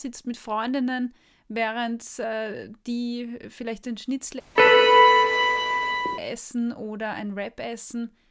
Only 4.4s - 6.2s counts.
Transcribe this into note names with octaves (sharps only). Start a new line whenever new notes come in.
A4 B4 B5